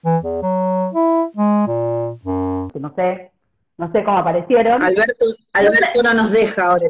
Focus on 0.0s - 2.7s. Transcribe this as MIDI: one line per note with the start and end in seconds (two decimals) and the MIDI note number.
0.06 0.17 52
0.23 0.38 40
0.42 0.87 54
0.94 1.23 64
1.37 1.67 56
1.67 2.10 46
2.25 2.68 42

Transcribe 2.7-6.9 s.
que no sé, no sé cómo aparecieron. Alberto, Alberto no nos deja ahora,